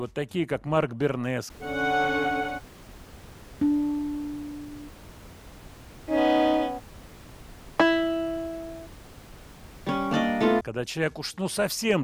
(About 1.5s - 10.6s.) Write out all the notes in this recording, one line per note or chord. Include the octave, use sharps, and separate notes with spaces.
D3 C#4 F#5
D4
B3 C#4 D#4
E4
G3 C#4
A#3 D4 D5 D#5
A3 B3 F4 A4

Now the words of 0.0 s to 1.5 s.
вот такие, как Марк Бернес,